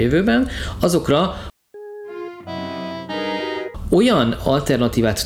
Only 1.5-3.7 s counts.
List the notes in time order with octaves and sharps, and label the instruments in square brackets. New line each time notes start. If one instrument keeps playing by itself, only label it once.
[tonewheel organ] G#4
[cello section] F4
[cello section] F#2 C3 [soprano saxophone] E4 [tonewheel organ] D#5 F#5
[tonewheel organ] G3 D4 G#5 [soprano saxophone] D#4 [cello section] G#4 A#4 B4
[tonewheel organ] F#4 G4 D#5